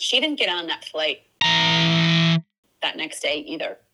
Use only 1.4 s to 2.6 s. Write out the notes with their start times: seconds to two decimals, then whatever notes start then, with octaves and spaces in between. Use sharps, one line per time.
1.42 E3 A#5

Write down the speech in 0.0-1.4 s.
She didn't get on that flight